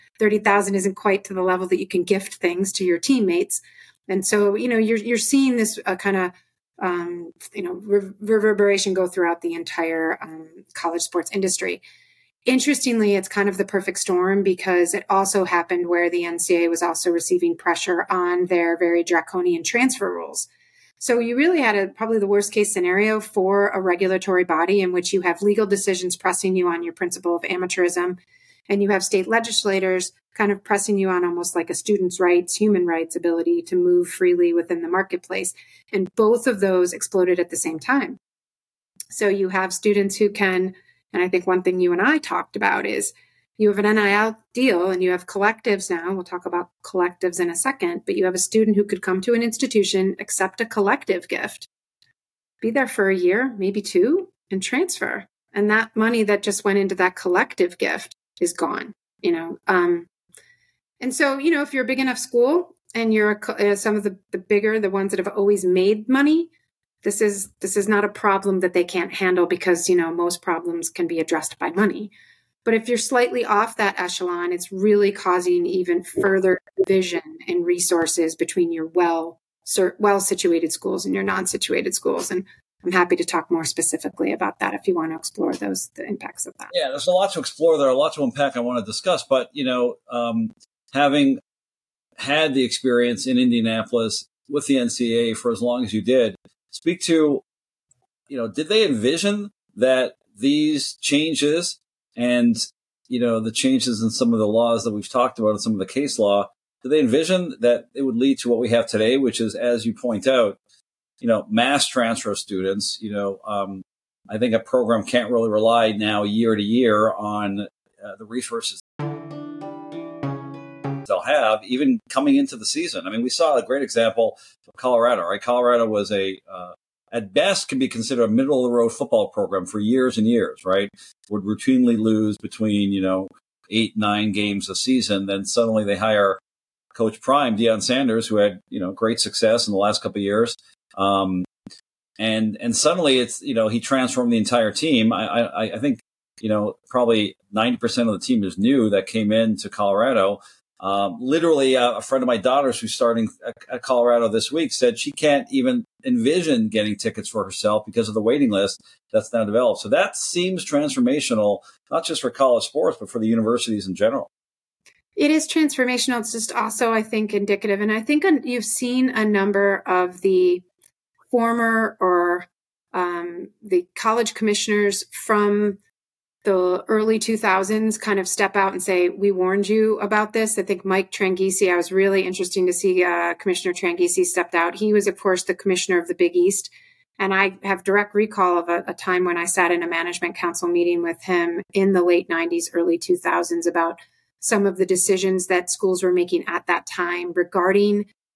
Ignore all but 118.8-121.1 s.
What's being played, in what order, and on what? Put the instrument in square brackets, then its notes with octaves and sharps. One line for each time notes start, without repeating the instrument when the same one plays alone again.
[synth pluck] D3 [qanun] E3
[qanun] D4
G3
E3
[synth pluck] C#3 [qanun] C#4
[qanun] B4
[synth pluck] C#3 [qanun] G4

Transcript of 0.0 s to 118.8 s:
thirty thousand isn't quite to the level that you can gift things to your teammates, and so you know you're you're seeing this uh, kind of um, you know reverberation go throughout the entire um, college sports industry Interestingly, it's kind of the perfect storm because it also happened where the NCAA was also receiving pressure on their very draconian transfer rules. So you really had a probably the worst case scenario for a regulatory body in which you have legal decisions pressing you on your principle of amateurism and you have state legislators kind of pressing you on almost like a student's rights, human rights ability to move freely within the marketplace. And both of those exploded at the same time. So you have students who can and I think one thing you and I talked about is you have an NIL deal and you have collectives now. We'll talk about collectives in a second, but you have a student who could come to an institution, accept a collective gift, be there for a year, maybe two, and transfer. And that money that just went into that collective gift is gone, you know. Um, and so, you know, if you're a big enough school and you're a, uh, some of the, the bigger, the ones that have always made money, this is this is not a problem that they can't handle because you know most problems can be addressed by money. But if you're slightly off that echelon it's really causing even further division in resources between your well well situated schools and your non situated schools. And i'm happy to talk more specifically about that if you want to explore those the impacts of that. Yeah there's a lot to explore there a lot to unpack i want to discuss. But you know um, having had the experience in indianapolis with the NCAA for as long as you did speak to, you know, did they envision that these changes and, you know, the changes in some of the laws that we've talked about in some of the case law, did they envision that it would lead to what we have today, which is, as you point out, you know, mass transfer of students, you know, um, I think a program can't really rely now year to year on uh, the resources